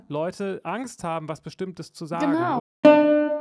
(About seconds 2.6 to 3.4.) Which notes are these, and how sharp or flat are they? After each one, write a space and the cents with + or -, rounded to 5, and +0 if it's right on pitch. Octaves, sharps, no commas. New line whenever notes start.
D4 +30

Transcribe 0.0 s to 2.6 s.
dass Leute Angst haben, was Bestimmtes zu sagen genau.